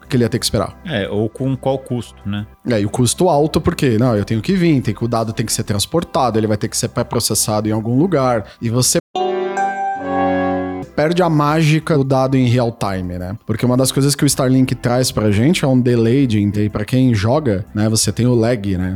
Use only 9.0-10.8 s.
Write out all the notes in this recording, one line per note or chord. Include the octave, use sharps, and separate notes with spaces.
E2 G3 F#4
G5
F#2 C#3 C#5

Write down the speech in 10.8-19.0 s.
perde a mágica do dado em real time, né? Porque uma das coisas que o Starlink traz pra gente é um delay de, e pra quem joga, né, você tem o lag, né?